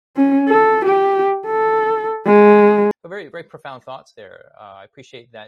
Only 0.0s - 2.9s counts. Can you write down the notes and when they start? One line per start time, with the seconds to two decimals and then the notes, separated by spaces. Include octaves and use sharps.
0.16 C#4
0.49 A4
0.85 G4
1.46 A4
2.26 G#3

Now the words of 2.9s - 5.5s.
But very, very profound thoughts there. Uh, I appreciate that.